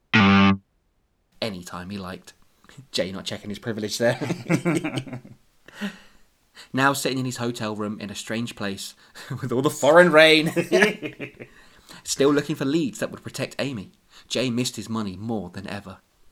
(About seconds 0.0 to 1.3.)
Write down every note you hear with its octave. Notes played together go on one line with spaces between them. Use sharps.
A2
G2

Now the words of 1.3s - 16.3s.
any time he liked. Jay not checking his privilege there. now sitting in his hotel room in a strange place with all the foreign rain. Still looking for leads that would protect Amy. Jay missed his money more than ever.